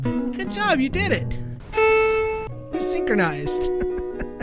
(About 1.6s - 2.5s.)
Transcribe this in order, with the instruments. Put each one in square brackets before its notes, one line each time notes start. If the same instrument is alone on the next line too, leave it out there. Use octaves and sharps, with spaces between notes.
[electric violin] A4